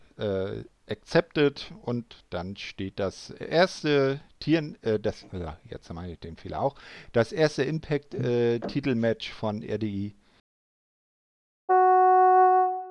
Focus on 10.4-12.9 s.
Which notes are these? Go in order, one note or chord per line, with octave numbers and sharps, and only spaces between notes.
F#4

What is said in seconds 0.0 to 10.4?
äh, accepted und dann steht das erste Tier, äh, das, äh, jetzt meine ich den Fehler auch, das erste Impact-Titelmatch äh, von RDI